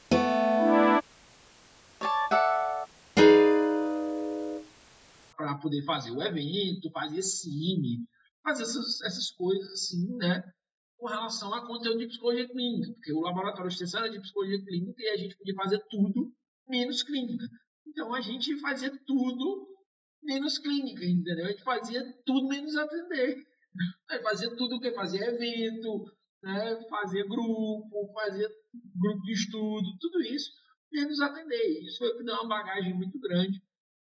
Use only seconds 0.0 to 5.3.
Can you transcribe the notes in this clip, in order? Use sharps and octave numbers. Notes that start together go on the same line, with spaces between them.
A3 B3
D4 E4
C#5 D5 A5
A4 D5 E5 F#5
D#4 G#4 B4 D5 F5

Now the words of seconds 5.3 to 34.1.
para poder fazer o evento, fazer cine, fazer essas, essas coisas assim, né? Com relação a conteúdo de psicologia clínica, porque o laboratório de extensão era de psicologia clínica e a gente podia fazer tudo menos clínica. Então a gente fazia tudo menos clínica, entendeu? A gente fazia tudo menos atender. Fazia tudo o que? Fazia evento, né? fazia grupo, fazia grupo de estudo, tudo isso, menos atender. Isso foi que deu uma bagagem muito grande